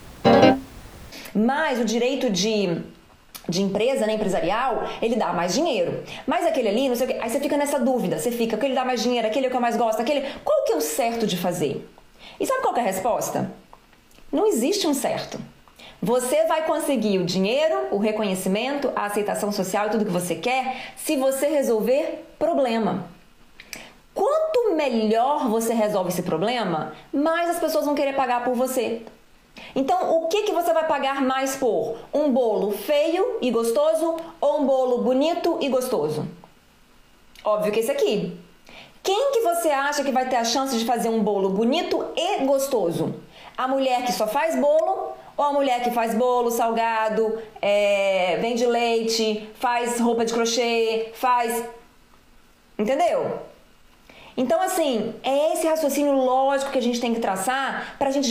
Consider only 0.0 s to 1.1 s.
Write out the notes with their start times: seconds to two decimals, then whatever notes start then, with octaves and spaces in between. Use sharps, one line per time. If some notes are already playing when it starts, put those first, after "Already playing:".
0.24 G2 D#3 G3 A#3 C4
0.33 C#4
0.42 C4 D#4